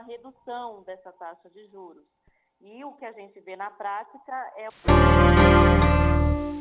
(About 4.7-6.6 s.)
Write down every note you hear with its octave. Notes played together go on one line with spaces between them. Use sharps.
D#1 F3 G3 C#4 D4
G3 D4
D4